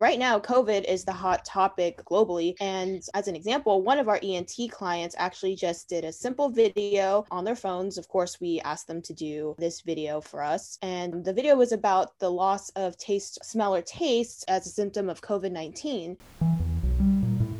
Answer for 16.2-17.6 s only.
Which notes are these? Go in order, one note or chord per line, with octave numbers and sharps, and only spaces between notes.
E3
E2
B1
G3
A#2
A2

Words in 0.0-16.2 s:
Right now, COVID is the hot topic globally. And as an example, one of our ENT clients actually just did a simple video on their phones. Of course, we asked them to do this video for us. And the video was about the loss of taste, smell, or taste as a symptom of COVID 19.